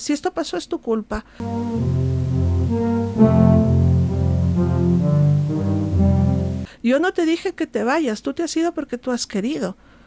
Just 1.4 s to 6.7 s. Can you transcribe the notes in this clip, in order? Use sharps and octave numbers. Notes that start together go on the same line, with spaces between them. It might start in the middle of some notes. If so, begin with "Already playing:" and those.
Already playing: G2 A#3
F2 C3
F2 C3
G2 A#3
F2 C3 A3
F2 C3
F2 C3 G3
F2 C3 F3
G2 D3
G2 D#3
F2 C3 G3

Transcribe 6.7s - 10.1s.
Yo no te dije que te vayas. Tú te has ido porque tú has querido.